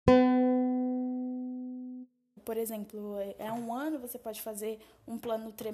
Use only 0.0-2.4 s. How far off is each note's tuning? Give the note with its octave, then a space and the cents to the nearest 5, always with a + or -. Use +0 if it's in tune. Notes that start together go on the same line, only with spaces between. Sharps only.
B3 +35 B4 +45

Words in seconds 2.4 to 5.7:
Por exemplo, é um ano, você pode fazer um plano,